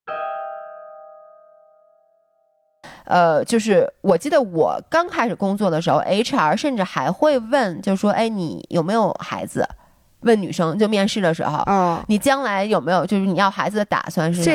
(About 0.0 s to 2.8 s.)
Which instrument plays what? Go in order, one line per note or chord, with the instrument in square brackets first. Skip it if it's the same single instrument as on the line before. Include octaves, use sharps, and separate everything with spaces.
[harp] D#5 E5 G5 E6 F6 G#6